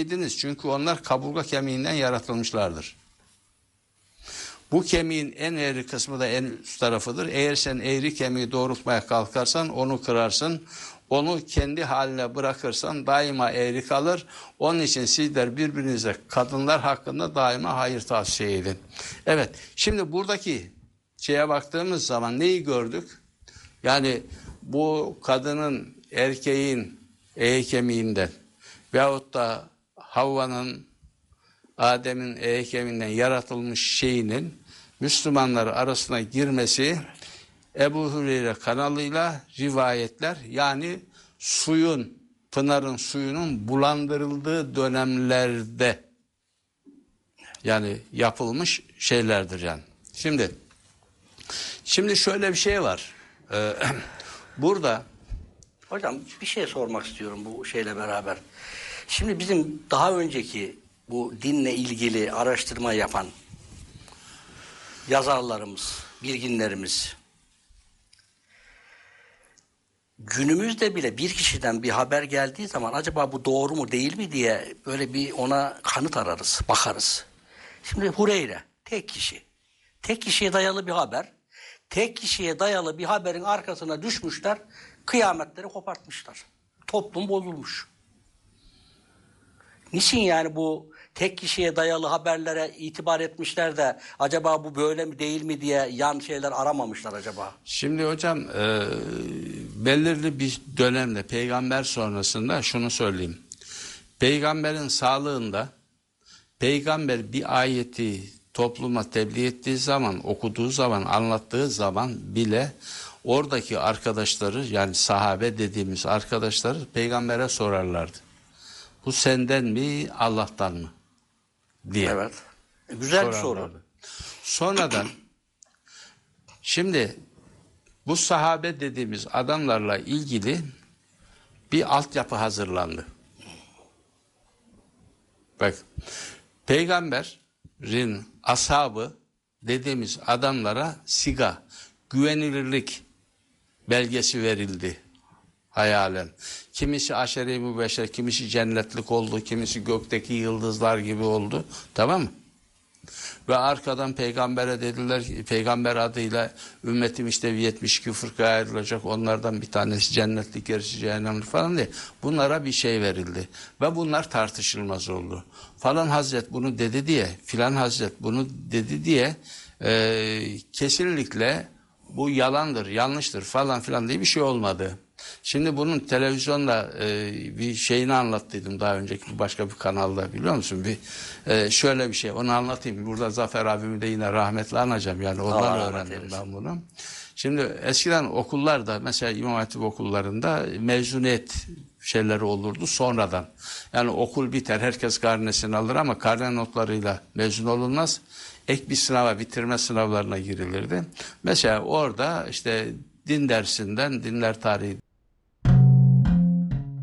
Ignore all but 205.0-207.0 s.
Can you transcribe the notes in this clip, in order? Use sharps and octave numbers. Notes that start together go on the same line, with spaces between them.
C3 F#3
F3 C4
C#3